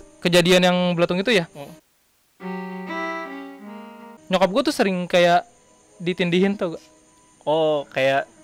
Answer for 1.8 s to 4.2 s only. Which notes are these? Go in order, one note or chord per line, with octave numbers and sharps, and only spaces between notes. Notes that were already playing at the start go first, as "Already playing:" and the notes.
F#3 G4
E4 G4
C#4
G#3 A#3